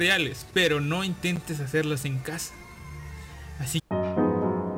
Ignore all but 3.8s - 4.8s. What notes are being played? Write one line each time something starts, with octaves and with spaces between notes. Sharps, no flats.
F#2 D#5
F3 G#3 B3 D#4
F#2